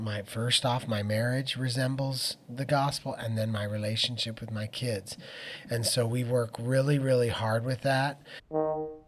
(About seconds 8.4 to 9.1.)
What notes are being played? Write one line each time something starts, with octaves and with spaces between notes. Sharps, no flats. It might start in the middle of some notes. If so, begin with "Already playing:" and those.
D#3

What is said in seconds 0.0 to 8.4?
my first off my marriage resembles the gospel and then my relationship with my kids. And so we work really really hard with that.